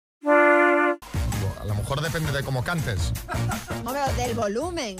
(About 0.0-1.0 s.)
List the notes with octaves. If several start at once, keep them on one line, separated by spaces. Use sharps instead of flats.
D4 F4